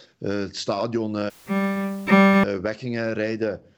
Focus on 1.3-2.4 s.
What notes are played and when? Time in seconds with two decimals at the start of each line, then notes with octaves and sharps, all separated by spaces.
1.48 G3
2.07 G3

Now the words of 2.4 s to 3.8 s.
weg gingen rijden.